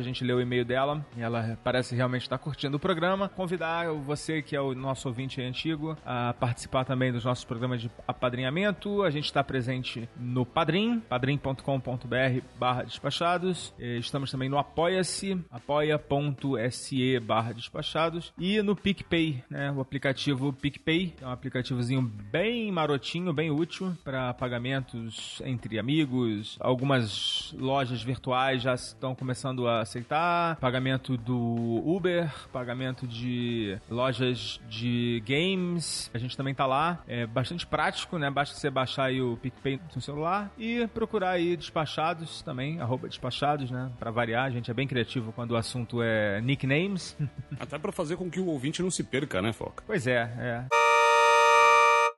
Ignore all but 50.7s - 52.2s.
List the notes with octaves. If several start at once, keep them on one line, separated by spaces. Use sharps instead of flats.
A#4 D5 D6 D#6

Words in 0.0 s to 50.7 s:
A gente leu o e-mail dela e ela parece realmente estar curtindo o programa. Convidar você, que é o nosso ouvinte antigo, a participar também dos nossos programas de apadrinhamento. A gente está presente no Padrim, padrim.com.br barra despachados. Estamos também no Apoia-se, apoia.se barra despachados e no PicPay, né? O aplicativo PicPay, é um aplicativozinho bem marotinho, bem útil para pagamentos entre amigos. Algumas lojas virtuais já estão começando a aceitar pagamento do Uber, pagamento de lojas de games. A gente também tá lá. É bastante prático, né? Basta você baixar aí o PicPay no seu celular e procurar aí despachados também, arroba despachados, né? Pra variar, a gente é bem criativo quando o assunto é nicknames. Até para fazer com que o ouvinte não se perca, né, Foca? Pois é, é.